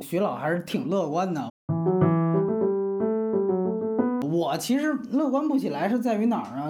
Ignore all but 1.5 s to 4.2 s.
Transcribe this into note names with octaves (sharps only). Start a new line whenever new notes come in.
E3
F#3
E3
G3
A3
G3
A3
G3
F#3
A3
A3
B3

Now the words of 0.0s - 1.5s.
徐老还是挺乐观的。